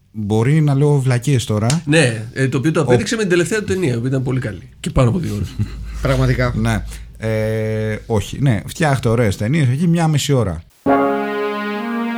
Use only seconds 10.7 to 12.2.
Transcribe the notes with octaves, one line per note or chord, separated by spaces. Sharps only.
G#3 C#4 G#4 C#5 F5
A#3